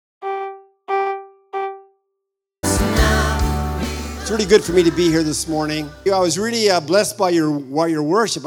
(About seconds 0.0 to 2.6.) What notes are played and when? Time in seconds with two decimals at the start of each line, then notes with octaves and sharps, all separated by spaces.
0.23 G4
0.89 G4
1.54 G4